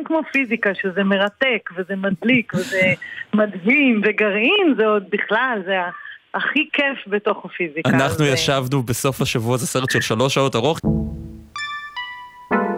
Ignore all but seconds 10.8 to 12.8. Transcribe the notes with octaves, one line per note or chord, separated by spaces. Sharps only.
G#1 D2 A2 E3
D6 A6
B5
G3 G#3 A#3 F4 A4 B4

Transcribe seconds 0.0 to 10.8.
כמו פיזיקה, שזה מרתק וזה מדליק וזה מדהים, וגרעין זה עוד בכלל, זה ה... הכי כיף בתוך הפיזיקה. אנחנו זה... ישבנו בסוף השבוע, זה סרט של שלוש שעות ארוך,